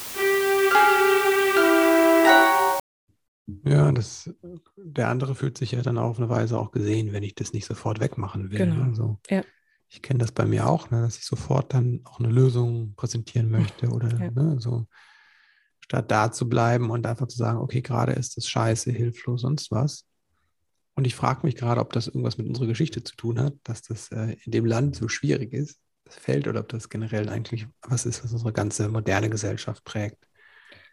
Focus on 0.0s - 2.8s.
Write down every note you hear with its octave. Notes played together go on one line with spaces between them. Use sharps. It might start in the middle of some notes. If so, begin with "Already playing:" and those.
G4
G#4 F6
E4 F6
C#5 F#5 G5 A#5